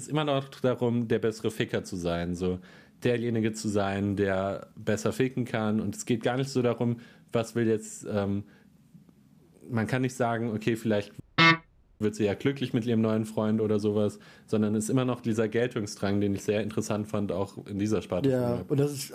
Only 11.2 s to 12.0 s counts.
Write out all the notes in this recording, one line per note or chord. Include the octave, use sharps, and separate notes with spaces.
E3